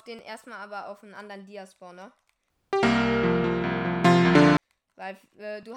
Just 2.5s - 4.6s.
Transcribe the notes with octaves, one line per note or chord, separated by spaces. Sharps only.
G4
C2 A#3 A#4
C2
F3
F3
C2
F3
C3 F3 F4
C2
D3 D4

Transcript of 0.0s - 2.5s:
den erstmal aber auf einen anderen Dia-Spawner.